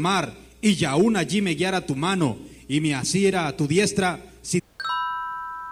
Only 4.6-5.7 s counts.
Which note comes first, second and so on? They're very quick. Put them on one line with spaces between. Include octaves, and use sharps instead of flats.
G6 E6 B5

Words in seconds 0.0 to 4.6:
mar, y aún allí me guiara tu mano y me asiera a tu diestra, si